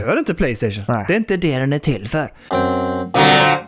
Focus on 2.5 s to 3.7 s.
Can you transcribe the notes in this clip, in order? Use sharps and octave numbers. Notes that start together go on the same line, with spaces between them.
F#2 C4 G5
C2 A#2 D3 F#3 F5
C5 A#5